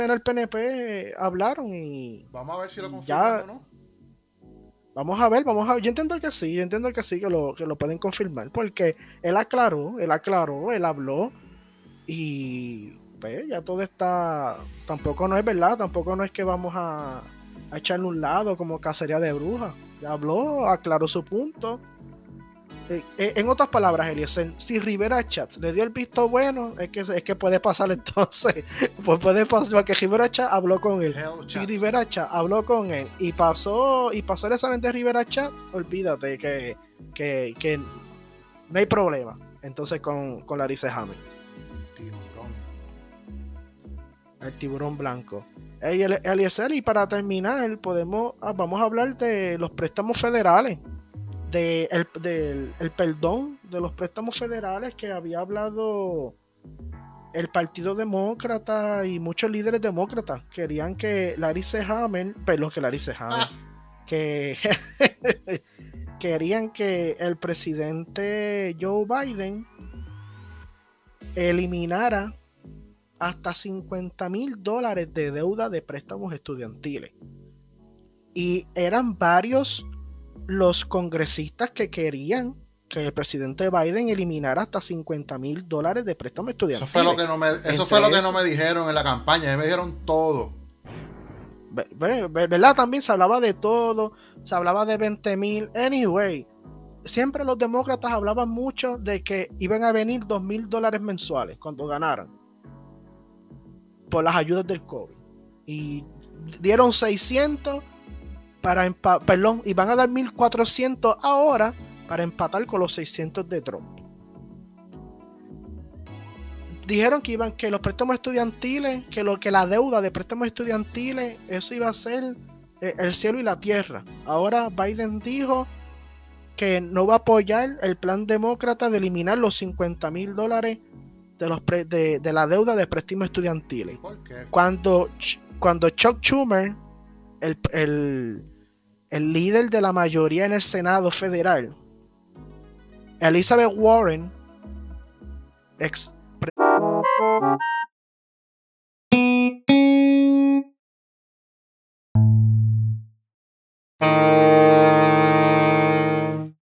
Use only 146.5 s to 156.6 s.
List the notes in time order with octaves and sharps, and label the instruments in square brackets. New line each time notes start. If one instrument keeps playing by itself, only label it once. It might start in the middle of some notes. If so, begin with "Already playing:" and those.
[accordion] D4 E4 F#4 G4 A#4
E3 G#3
C5 C#5 B5 C6
A3 A4 C6
C#3 C#4 G4
A#5 G6
[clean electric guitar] B3
C#4
[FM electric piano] A2
[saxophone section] A2 D#3